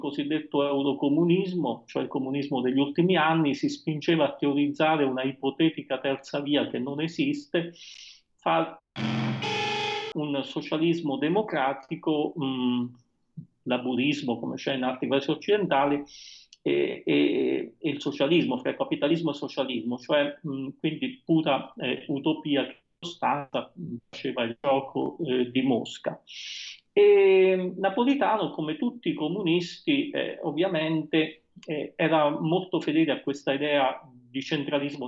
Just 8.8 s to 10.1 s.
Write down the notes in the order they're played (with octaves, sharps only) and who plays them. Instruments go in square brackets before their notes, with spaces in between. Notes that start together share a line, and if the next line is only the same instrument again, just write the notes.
[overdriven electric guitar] C2 A2
G#4 A4